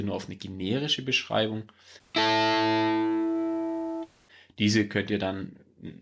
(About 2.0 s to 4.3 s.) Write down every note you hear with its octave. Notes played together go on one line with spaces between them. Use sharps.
E4 A4